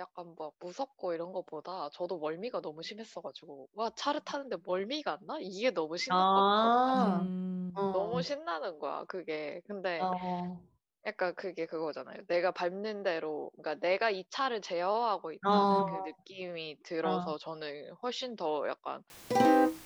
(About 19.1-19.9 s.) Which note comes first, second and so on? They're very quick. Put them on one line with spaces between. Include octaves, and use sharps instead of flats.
B4 G4 C4 D#4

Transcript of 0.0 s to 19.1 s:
약간 뭐 무섭고 이런 것보다 저도 멀미가 너무 심했어가지고 와 차를 타는데 멀미가 안 나? 이게 너무 신났거든요. 아, 음, 어. 너무 신나는 거야 그게. 근데 어. 약간 그게 그거잖아요. 내가 밟는 대로, 그러니까 내가 이 차를 제어하고 있다는 어. 그 느낌이 들어서 저는 훨씬 더 약간,